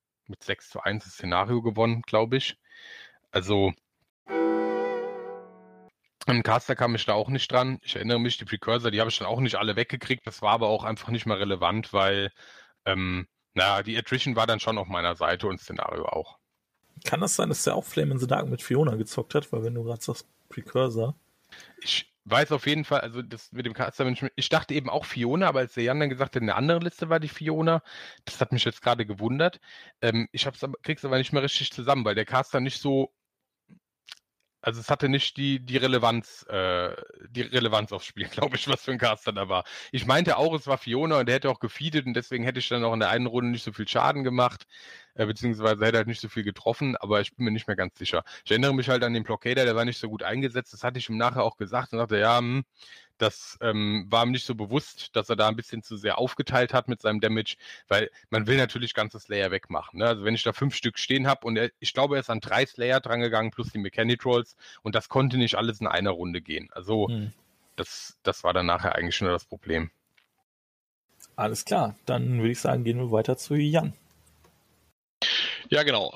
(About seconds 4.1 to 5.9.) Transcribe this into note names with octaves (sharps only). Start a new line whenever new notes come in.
A2 F#3 G4 B4 F#5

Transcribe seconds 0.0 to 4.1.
mit 6 zu 1 das Szenario gewonnen, glaube ich. Also